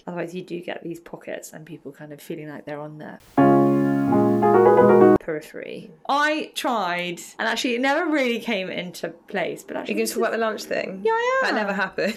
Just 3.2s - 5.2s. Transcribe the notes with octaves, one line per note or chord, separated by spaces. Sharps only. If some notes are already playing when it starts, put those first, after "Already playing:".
C#3 G#3 C#4 F4
A#2 G#3
F4 G#4
F#4 A#4
G#4 B4
B2 G#3 G#4 B4
F#4 A#4
D#4 F#4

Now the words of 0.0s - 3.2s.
Otherwise, you do get these pockets and people kind of feeling like they're on the